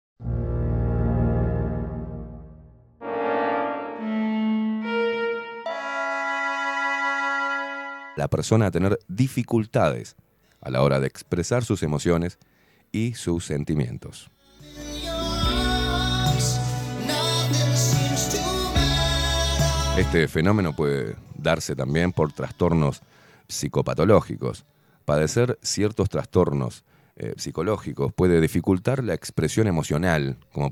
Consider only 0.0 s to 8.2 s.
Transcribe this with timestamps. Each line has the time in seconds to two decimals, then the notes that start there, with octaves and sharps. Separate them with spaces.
0.21 A#1 D#2
3.02 B1 A2 A#3 C#4 D4
3.99 A3
4.83 A#4
5.66 C#4 E5 B5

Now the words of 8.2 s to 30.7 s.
la persona a tener dificultades a la hora de expresar sus emociones y sus sentimientos. Este fenómeno puede darse también por trastornos psicopatológicos. Padecer ciertos trastornos eh, psicológicos puede dificultar la expresión emocional, como